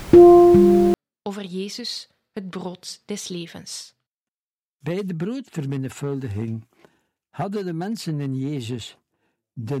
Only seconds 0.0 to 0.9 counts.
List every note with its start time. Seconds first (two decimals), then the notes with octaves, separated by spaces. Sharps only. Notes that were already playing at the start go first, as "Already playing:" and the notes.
0.13 F4
0.54 G3